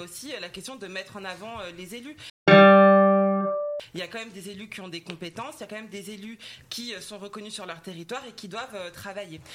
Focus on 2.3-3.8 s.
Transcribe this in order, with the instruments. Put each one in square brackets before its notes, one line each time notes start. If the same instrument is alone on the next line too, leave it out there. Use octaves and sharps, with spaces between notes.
[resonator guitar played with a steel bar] G3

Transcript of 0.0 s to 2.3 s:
y a aussi la question de mettre en avant les élus.